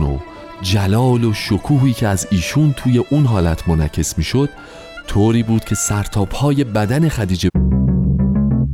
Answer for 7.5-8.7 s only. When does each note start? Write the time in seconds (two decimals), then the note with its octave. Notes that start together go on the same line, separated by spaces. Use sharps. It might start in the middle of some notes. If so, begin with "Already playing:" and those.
7.55 C#2 F#3
7.71 C3 G3
7.87 C#2 F#3
8.03 C#2
8.19 C#2 G3
8.34 C#2 G#3
8.51 C3 A3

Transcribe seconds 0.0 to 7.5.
و جلال و شکوهی که از ایشون توی اون حالت منعکس می‌شد طوری بود که سرتاپهای بدن خدیجه